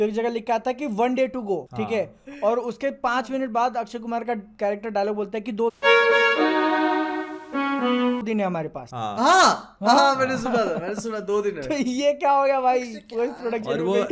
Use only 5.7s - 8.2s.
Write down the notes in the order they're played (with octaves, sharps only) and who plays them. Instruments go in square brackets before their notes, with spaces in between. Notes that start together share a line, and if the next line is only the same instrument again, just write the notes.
[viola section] A#4 C#5
A#4 C#5
D#4 F#4
C#4
B3